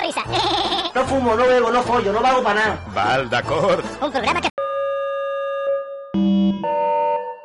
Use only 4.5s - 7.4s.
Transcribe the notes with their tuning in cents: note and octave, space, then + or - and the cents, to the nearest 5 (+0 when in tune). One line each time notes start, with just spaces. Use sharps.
C#5 +0 D#6 -40
G3 +0 E4 -20
B4 +0 D5 +0 A#5 -30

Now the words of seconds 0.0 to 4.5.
risa. No fumo, no bebo, no follo, no valgo para nada. Val, d'acord. Un programa que